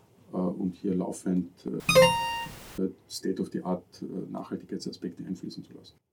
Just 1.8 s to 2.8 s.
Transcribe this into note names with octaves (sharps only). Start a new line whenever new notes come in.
D#6
C5
A#5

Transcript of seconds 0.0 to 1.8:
und hier laufend